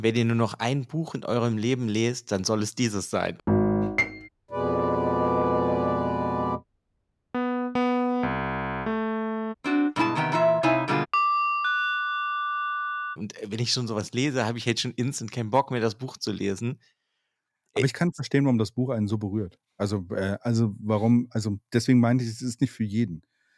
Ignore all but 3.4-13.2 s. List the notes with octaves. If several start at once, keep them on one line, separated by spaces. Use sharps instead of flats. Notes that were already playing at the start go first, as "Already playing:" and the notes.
G#1
C7
F2 B2 G#3 B4 D5
B3
B3
C2
A3
C4 D4 F#4
G2 B2 G#3 E4 A5
E2 C3 D#3 B3 G5
A#2 E3 F4 E5
C3 D#4 E4 C#5 F5 G#5
B2 D3 G3 G#3 A#3 F4
D6
F#6